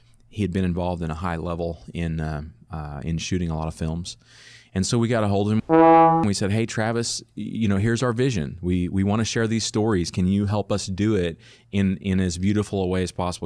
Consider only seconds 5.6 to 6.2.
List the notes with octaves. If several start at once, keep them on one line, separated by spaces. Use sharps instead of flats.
E3